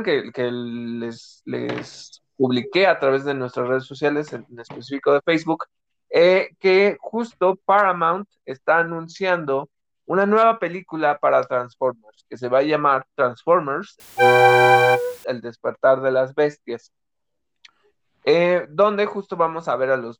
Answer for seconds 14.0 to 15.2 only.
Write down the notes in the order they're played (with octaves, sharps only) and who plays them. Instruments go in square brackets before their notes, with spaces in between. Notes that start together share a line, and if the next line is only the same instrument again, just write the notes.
[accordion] B2 G5 [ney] B4